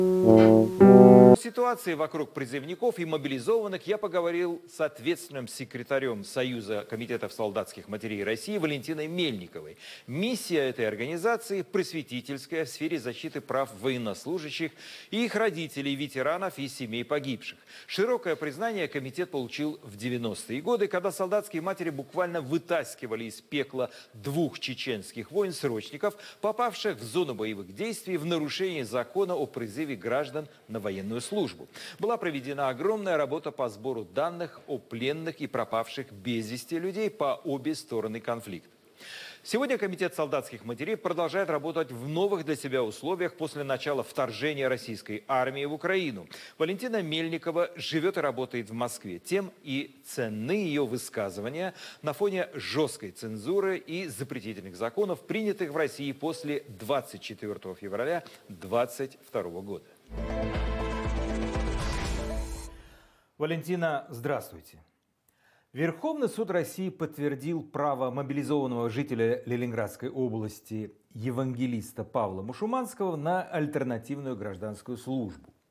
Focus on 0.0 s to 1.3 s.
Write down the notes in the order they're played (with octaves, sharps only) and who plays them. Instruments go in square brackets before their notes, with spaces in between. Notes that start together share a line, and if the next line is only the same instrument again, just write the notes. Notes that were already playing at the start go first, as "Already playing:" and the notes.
Already playing: [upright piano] F#3
[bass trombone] A2
[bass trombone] B2 [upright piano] G3